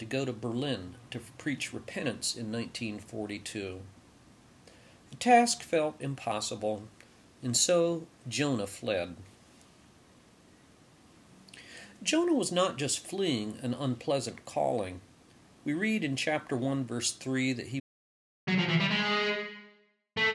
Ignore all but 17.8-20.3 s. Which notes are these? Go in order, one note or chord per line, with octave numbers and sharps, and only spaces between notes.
F#3
F3
E3
G3
G#3
A3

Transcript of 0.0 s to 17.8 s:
to go to Berlin to preach repentance in 1942. The task felt impossible, and so Jonah fled. Jonah was not just fleeing an unpleasant calling. We read in chapter 1, verse 3 that he